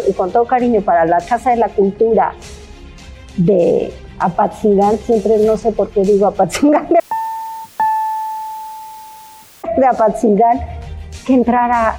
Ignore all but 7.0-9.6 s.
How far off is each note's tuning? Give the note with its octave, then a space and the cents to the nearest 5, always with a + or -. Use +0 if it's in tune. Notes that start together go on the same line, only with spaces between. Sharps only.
A5 +25
A5 -10